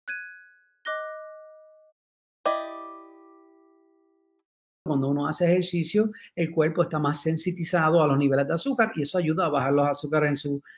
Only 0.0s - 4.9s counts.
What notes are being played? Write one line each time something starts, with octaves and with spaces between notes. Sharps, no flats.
F#6 G#6 D#7
D#5 D6 F#6 A#6 G7
E4 G4 D5 D#5